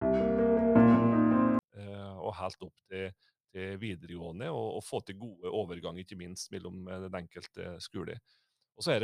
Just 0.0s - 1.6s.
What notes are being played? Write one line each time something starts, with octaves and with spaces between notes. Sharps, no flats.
C2
A#3
A#3
A#3
A#2
A#2
D#4
C4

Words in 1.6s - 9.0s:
eh, og helt opp til, til videregående, og, og få til gode overganger, ikke minst mellom den enkelte skole. Og så er